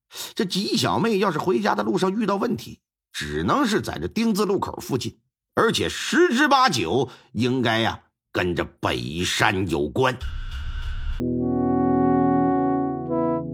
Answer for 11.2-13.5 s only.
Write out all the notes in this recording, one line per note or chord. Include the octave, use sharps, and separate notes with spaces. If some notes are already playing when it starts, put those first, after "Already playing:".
Already playing: E2 B2
C#4 F#4
E2 C#3 E3
B3 E4